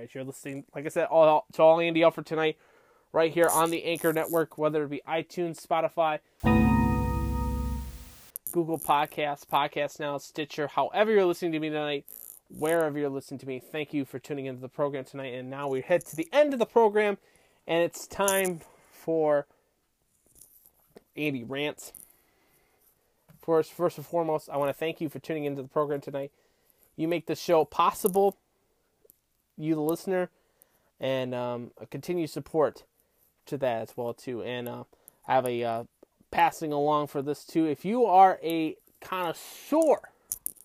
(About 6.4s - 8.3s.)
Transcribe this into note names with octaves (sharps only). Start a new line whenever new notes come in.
G1 C2 A2 B3 A#5 D#6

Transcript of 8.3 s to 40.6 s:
Google Podcasts, Podcast Now, Stitcher, however you're listening to me tonight, wherever you're listening to me, thank you for tuning into the program tonight. And now we head to the end of the program, and it's time for Andy Rants. First, first and foremost, I want to thank you for tuning into the program tonight. You make the show possible, you the listener, and um, continued support to that as well too. And uh, I have a uh, passing along for this too. If you are a connoisseur